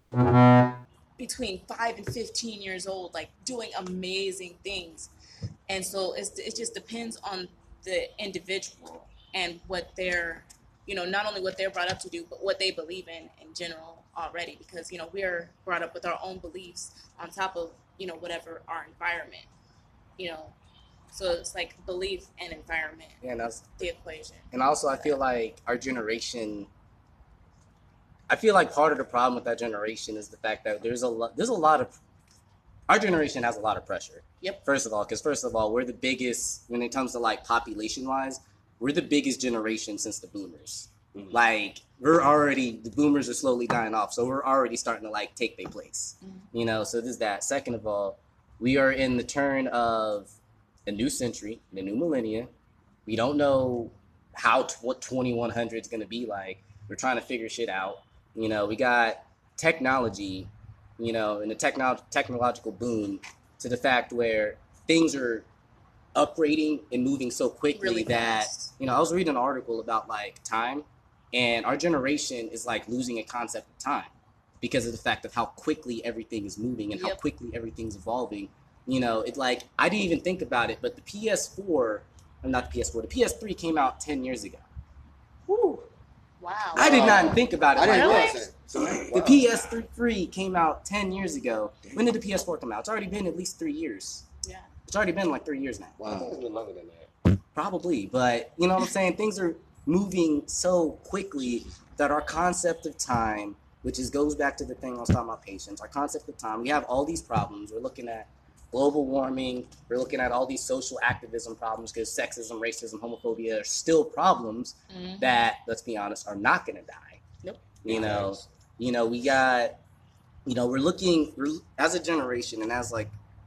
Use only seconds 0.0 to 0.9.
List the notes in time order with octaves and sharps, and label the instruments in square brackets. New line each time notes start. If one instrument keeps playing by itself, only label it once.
[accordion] B2
F#2
B2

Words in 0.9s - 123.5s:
between five and fifteen years old, like doing amazing things. And so it's, it just depends on the individual and what they're, you know, not only what they're brought up to do, but what they believe in in general already. Because you know we're brought up with our own beliefs on top of you know whatever our environment, you know. So it's like belief and environment, Yeah, and that's the equation. and also I feel like our generation. I feel like part of the problem with that generation is the fact that there's a lot. There's a lot of. Our generation has a lot of pressure. Yep. First of all, because first of all, we're the biggest when it comes to like population wise. We're the biggest generation since the boomers. Mhm. Like we're already the boomers are slowly dying off, so we're already starting to like take their place. Mhm. You know, so there's that. Second of all, we are in the turn of a new century, the new millennia. We don't know how t- what 2100 is going to be like. We're trying to figure shit out. You know, we got technology, you know, and the techno- technological boom to the fact where things are upgrading and moving so quickly Really that you know, I was reading an article about like time, and our generation is like losing a concept of time because of the fact of how quickly everything is moving and how quickly everything's evolving. You know, it like I didn't even think about it, but the PS4, or not the PS4, the PS3 came out ten years ago. Woo. Wow. I did not think about it. I didn't like realize that. that. The wow. PS3 came out ten years ago. When did the PS4 come out? It's already been at least three years. Yeah. It's already been like three years now. I think it's been longer than that. Probably, but you know what I'm saying? Things are moving so quickly that our concept of time which is goes back to the thing I was talking about patience. Our concept of time. We have all these problems. We're looking at global warming. We're looking at all these social activism problems because sexism, racism, homophobia are still problems Mhm. that, let's be honest, are not going to die. Nope. You know, you know, we got, you know, we're looking we're, as a generation and as like